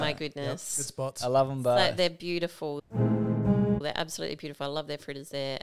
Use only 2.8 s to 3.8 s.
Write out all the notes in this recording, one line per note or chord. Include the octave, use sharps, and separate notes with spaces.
A#2 D#3 E3 G#3 A3 C4
C2 G#3